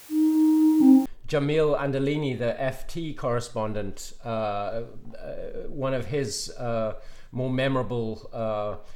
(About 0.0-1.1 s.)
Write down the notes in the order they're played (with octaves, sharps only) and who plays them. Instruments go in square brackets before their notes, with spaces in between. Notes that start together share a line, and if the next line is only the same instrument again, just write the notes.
[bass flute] D#4
C4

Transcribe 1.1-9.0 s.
Jamil Anderlini, the FT correspondent, uh, uh, one of his uh, more memorable uh,